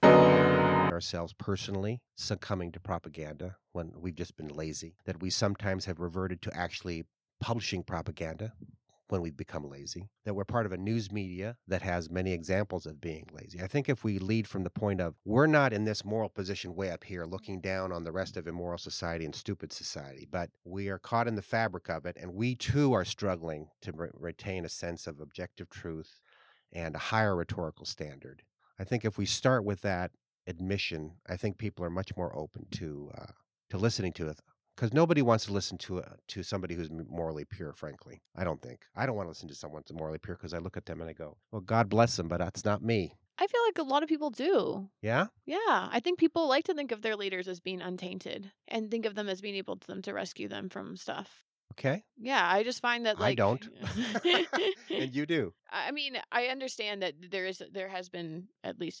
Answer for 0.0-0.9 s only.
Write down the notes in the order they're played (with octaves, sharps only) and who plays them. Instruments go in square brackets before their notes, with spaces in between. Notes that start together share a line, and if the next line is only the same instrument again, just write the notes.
[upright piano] F#1 F#2 D3 F#3 B3 D#5